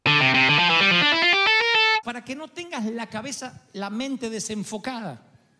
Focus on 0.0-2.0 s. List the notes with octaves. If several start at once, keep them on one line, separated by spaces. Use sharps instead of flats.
D3
C3
C3
D3
F3
E3
G3
F3
D4
E4
F4
G4
A4
A#4
A4